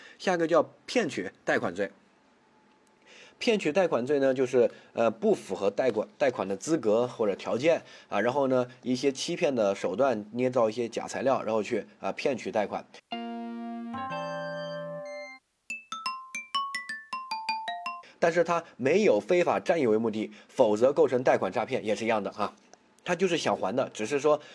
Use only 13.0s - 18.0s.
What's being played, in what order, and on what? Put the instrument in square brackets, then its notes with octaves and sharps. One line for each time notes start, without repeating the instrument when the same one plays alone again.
[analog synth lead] A#3 [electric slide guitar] F4 F5
[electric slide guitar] G2 C#5 [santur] C4
[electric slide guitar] E3 C5 A5 [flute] D5 [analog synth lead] G6
[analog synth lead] C7
[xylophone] E7
E6
C6
D7
C#6
B6
A6
C6
A5
A5
F5
C6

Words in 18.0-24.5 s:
但是他没有非法占有为目的，否则构成贷款诈骗，也是一样的啊。他就是想还的，只是说，